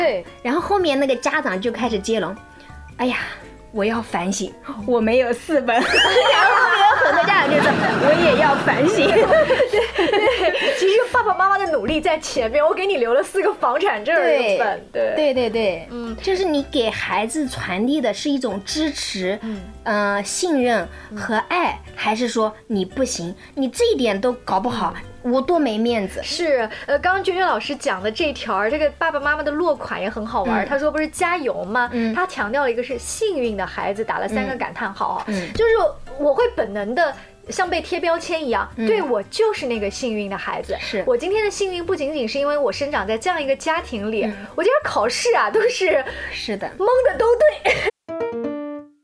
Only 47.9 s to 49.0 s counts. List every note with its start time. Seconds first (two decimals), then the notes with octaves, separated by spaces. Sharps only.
48.08 E4
48.20 A#4
48.32 A#3
48.44 D4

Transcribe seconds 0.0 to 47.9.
对，然后后面那个家长就开始接龙，哎呀，我要反省，我没有四本。然后后面有很多家长就说，我也要反省。对， 其实爸爸妈妈的努力在前面，我给你留了四个房产证本，对对对对，嗯就是你给孩子传递的是一种支持，嗯。呃，信任和爱，还是说你不行，你这一点都搞不好，我多没面子。是，呃，刚刚娟娟老师讲的这条儿，这个爸爸妈妈的落款也很好玩他说不是加油吗？嗯他强调了一个是幸运的孩子，打了三个感叹号就是我会本能的。像被贴标签一样，对我就是那个幸运的孩子。嗯是我今天的幸运不仅仅是因为我生长在这样一个家庭里，嗯我今天考试啊都是是的，蒙的都对，